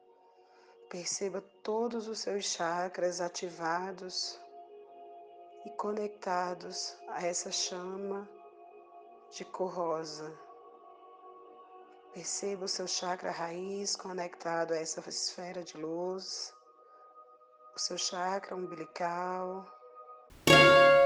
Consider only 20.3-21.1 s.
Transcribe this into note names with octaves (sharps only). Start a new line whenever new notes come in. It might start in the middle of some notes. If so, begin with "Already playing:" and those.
C#5 F5 C#6